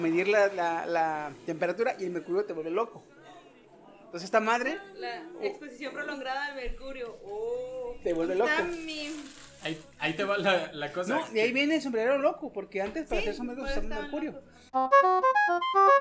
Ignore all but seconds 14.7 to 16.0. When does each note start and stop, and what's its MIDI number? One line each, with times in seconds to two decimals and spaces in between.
14.74 14.85 60
14.92 15.00 73
15.03 15.19 66
15.23 15.31 72
15.35 15.48 80
15.48 15.57 65
15.61 15.73 84
15.74 15.87 67
15.87 15.97 73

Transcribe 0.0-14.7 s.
medir la, la- la temperatura y el mercurio te vuelve loco. Entonces esta madre La exposición prolongada al mercurio. Oh. Te vuelve loco. Ahí, ahí te va la, la cosa. No, de ahí viene el sombrero loco, porque antes para Sí, hacer sombreros usaban mercurio.